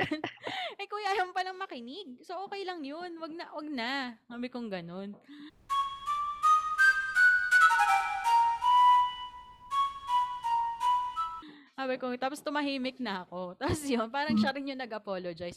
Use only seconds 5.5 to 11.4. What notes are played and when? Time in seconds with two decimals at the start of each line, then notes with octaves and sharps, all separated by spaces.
5.70 C#6
6.07 D6
6.43 D#6
6.79 G6
7.16 F#6
7.51 F#6
7.61 E6
7.70 A#5
7.79 G#5
7.88 G5
8.25 A#5
8.62 B5
9.71 C#6
10.08 B5
10.43 A#5
10.81 B5
11.16 E6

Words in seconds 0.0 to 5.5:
Eh, kuya, ayaw palang makinig. So, okay lang yun. Wag na, wag na. Sabi kong ganun.